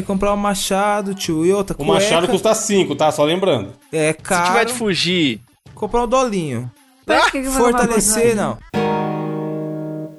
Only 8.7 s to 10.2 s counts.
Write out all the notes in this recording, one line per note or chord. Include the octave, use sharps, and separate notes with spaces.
D#3 G3 G#3 D#4 F#4 A#4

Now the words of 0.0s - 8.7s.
E comprar um machado, tio? E outra O machado custa 5, tá? Só lembrando. É Se caro. tiver de fugir, Comprar um dolinho. Pra que que comprar Fortalecer, não.